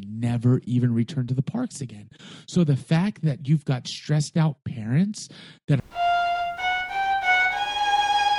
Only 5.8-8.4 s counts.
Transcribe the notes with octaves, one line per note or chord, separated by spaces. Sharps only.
F5
F#5
G5
F#5
G#5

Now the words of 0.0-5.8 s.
never even return to the parks again. So the fact that you've got stressed out parents that